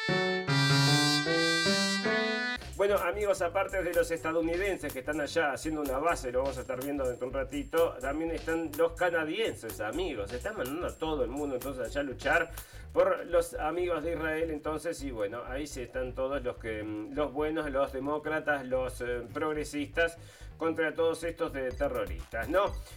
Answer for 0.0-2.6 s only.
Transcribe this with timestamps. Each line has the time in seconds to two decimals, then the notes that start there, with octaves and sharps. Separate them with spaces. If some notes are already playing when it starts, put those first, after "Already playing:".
Already playing: A4
0.09 F#3
0.48 C#3 G4
0.70 C#3
0.87 D3
1.26 E3 G4
1.66 G3
2.04 A3 B3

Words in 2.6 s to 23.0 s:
Bueno, amigos, aparte de los estadounidenses que están allá haciendo una base, lo vamos a estar viendo dentro de un ratito, también están los canadienses, amigos, están mandando a todo el mundo entonces allá a luchar por los amigos de Israel, entonces, y bueno, ahí se están todos los que los buenos, los demócratas, los eh, progresistas contra todos estos de terroristas, ¿no?